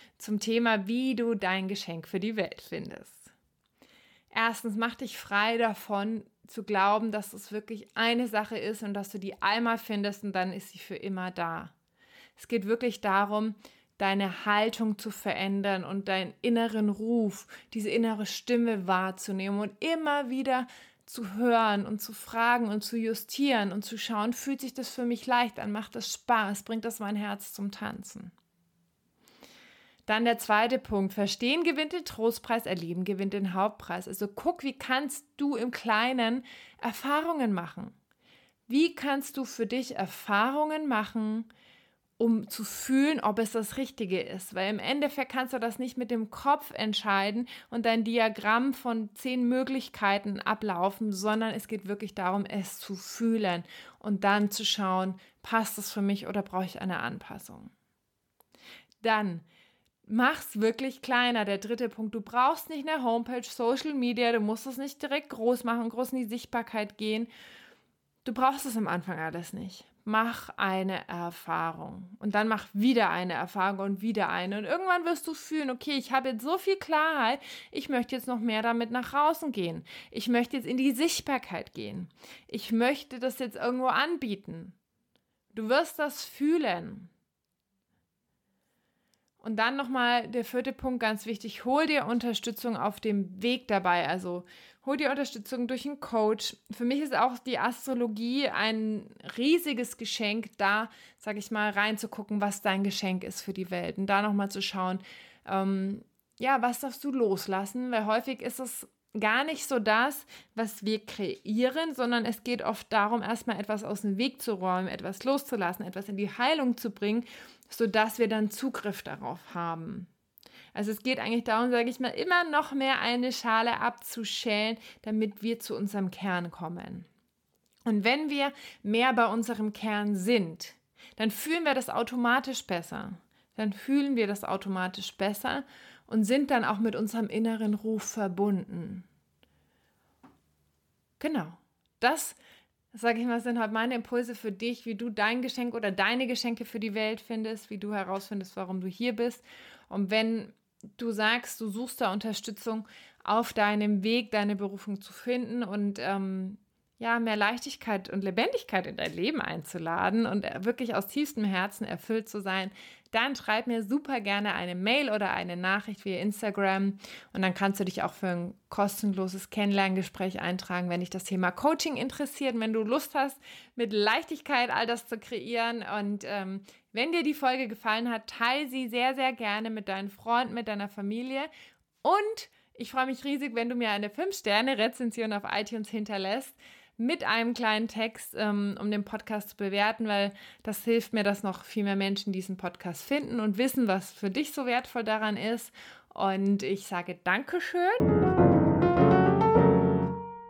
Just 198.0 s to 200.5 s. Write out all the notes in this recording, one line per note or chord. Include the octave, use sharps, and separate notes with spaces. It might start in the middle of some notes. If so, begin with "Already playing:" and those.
Already playing: G1 F2 C#3 E3 G3
G#4
F#4
G1 F2 C#3 E3 G3 F4
D#4
D#4
F4
F2 C#3 F#3 A3 F4
F#4
G4
A4
F2 C#3 F#3 A3 A#4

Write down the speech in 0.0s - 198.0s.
zum Thema, wie du dein Geschenk für die Welt findest. Erstens, mach dich frei davon, zu glauben, dass es wirklich eine Sache ist und dass du die einmal findest und dann ist sie für immer da. Es geht wirklich darum, deine Haltung zu verändern und deinen inneren Ruf, diese innere Stimme wahrzunehmen und immer wieder zu hören und zu fragen und zu justieren und zu schauen, fühlt sich das für mich leicht an, macht das Spaß, bringt das mein Herz zum Tanzen. Dann der zweite Punkt. Verstehen gewinnt den Trostpreis, erleben gewinnt den Hauptpreis. Also guck, wie kannst du im Kleinen Erfahrungen machen? Wie kannst du für dich Erfahrungen machen, um zu fühlen, ob es das Richtige ist? Weil im Endeffekt kannst du das nicht mit dem Kopf entscheiden und dein Diagramm von zehn Möglichkeiten ablaufen, sondern es geht wirklich darum, es zu fühlen und dann zu schauen, passt es für mich oder brauche ich eine Anpassung? Dann Mach's wirklich kleiner. Der dritte Punkt. Du brauchst nicht eine Homepage, Social Media. Du musst es nicht direkt groß machen, groß in die Sichtbarkeit gehen. Du brauchst es am Anfang alles nicht. Mach eine Erfahrung und dann mach wieder eine Erfahrung und wieder eine. Und irgendwann wirst du fühlen, okay, ich habe jetzt so viel Klarheit, ich möchte jetzt noch mehr damit nach außen gehen. Ich möchte jetzt in die Sichtbarkeit gehen. Ich möchte das jetzt irgendwo anbieten. Du wirst das fühlen. Und dann nochmal der vierte Punkt, ganz wichtig, hol dir Unterstützung auf dem Weg dabei. Also hol dir Unterstützung durch einen Coach. Für mich ist auch die Astrologie ein riesiges Geschenk, da, sag ich mal, reinzugucken, was dein Geschenk ist für die Welt. Und da nochmal zu schauen, ähm, ja, was darfst du loslassen? Weil häufig ist es gar nicht so das, was wir kreieren, sondern es geht oft darum, erstmal etwas aus dem Weg zu räumen, etwas loszulassen, etwas in die Heilung zu bringen sodass wir dann Zugriff darauf haben. Also es geht eigentlich darum, sage ich mal, immer noch mehr eine Schale abzuschälen, damit wir zu unserem Kern kommen. Und wenn wir mehr bei unserem Kern sind, dann fühlen wir das automatisch besser. dann fühlen wir das automatisch besser und sind dann auch mit unserem inneren Ruf verbunden. Genau. Das, sage ich mal, sind halt meine Impulse für dich, wie du dein Geschenk oder deine Geschenke für die Welt findest, wie du herausfindest, warum du hier bist. Und wenn du sagst, du suchst da Unterstützung auf deinem Weg, deine Berufung zu finden und ähm, ja, mehr Leichtigkeit und Lebendigkeit in dein Leben einzuladen und wirklich aus tiefstem Herzen erfüllt zu sein, dann schreib mir super gerne eine Mail oder eine Nachricht via Instagram und dann kannst du dich auch für ein kostenloses Kennenlerngespräch eintragen, wenn dich das Thema Coaching interessiert, wenn du Lust hast, mit Leichtigkeit all das zu kreieren. Und ähm, wenn dir die Folge gefallen hat, teile sie sehr, sehr gerne mit deinen Freunden, mit deiner Familie. Und ich freue mich riesig, wenn du mir eine 5-Sterne-Rezension auf iTunes hinterlässt mit einem kleinen Text, ähm, um den Podcast zu bewerten, weil das hilft mir, dass noch viel mehr Menschen diesen Podcast finden und wissen, was für dich so wertvoll daran ist. Und ich sage Dankeschön